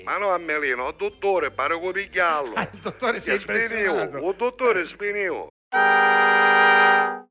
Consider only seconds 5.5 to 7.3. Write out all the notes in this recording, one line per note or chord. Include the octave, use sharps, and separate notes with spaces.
G3 B3 G#4 A#4 G5